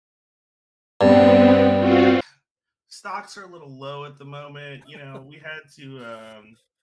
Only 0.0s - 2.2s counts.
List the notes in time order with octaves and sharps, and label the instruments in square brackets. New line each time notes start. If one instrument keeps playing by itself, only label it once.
[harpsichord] G2 [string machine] B3 C4
[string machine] C4 F4 F#4